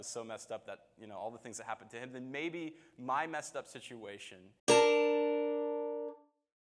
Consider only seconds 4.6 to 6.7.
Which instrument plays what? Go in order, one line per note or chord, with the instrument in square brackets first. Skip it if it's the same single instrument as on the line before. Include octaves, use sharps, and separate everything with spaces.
[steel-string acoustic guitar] D4 A#4 A5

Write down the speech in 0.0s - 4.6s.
was so messed up that, you know, all the things that happened to him, then maybe my messed up situation